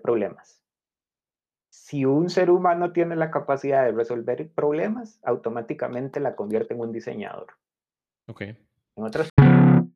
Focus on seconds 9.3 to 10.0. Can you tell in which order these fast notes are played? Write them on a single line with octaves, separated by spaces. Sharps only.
C#3 B3 F3